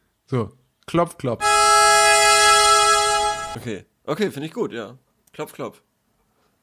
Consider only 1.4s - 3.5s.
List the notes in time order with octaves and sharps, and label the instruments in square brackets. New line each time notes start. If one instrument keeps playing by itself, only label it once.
[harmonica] G#4 E5 G#5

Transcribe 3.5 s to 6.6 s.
okay. Okay, finde ich gut, ja. Klopf, klopf.